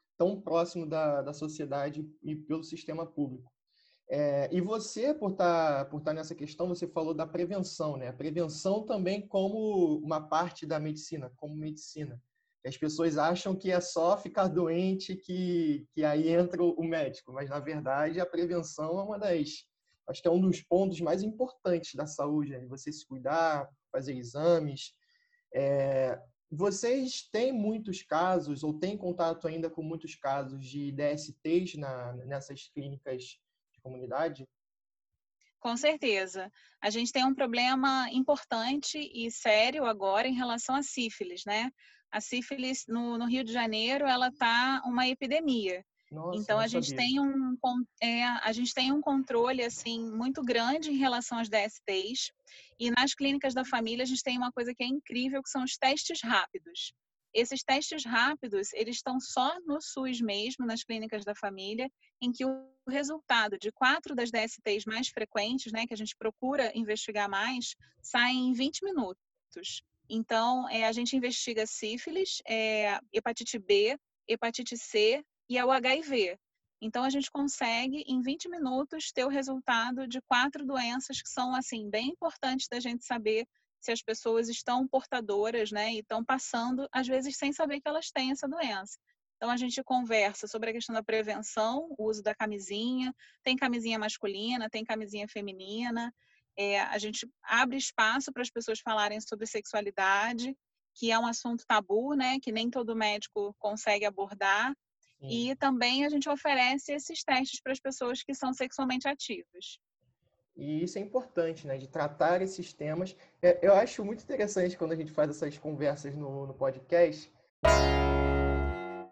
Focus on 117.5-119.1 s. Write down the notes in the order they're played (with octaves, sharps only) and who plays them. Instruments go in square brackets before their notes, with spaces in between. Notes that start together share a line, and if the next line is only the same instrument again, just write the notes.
[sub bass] C#2 [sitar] F#2 F4 [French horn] C#3 [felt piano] D#5 E5 B5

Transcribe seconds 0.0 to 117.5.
tão próximo da, da sociedade e pelo sistema público. É, e você, por estar tá, por tá nessa questão, você falou da prevenção, né? A prevenção também como uma parte da medicina, como medicina. As pessoas acham que é só ficar doente que, que aí entra o médico, mas na verdade a prevenção é uma das acho que é um dos pontos mais importantes da saúde, né? você se cuidar, fazer exames. É, vocês têm muitos casos, ou têm contato ainda com muitos casos de DSTs na, nessas clínicas de comunidade? Com certeza. A gente tem um problema importante e sério agora em relação à sífilis, né? A sífilis no, no Rio de Janeiro, ela está uma epidemia. Nossa, então a gente tem um é, a gente tem um controle assim muito grande em relação às DSTs e nas clínicas da família a gente tem uma coisa que é incrível que são os testes rápidos. Esses testes rápidos eles estão só no SUS mesmo nas clínicas da família em que o resultado de quatro das DSTs mais frequentes, né, que a gente procura investigar mais, sai em 20 minutos. Então, é, a gente investiga sífilis, é, hepatite B, hepatite C, e é o HIV. Então a gente consegue em 20 minutos ter o resultado de quatro doenças que são assim bem importantes da gente saber se as pessoas estão portadoras, né, e estão passando às vezes sem saber que elas têm essa doença. Então a gente conversa sobre a questão da prevenção, o uso da camisinha, tem camisinha masculina, tem camisinha feminina. É, a gente abre espaço para as pessoas falarem sobre sexualidade, que é um assunto tabu, né, que nem todo médico consegue abordar. Sim. E também a gente oferece esses testes para as pessoas que são sexualmente ativas. E isso é importante, né? De tratar esses temas. É, eu acho muito interessante quando a gente faz essas conversas no, no podcast,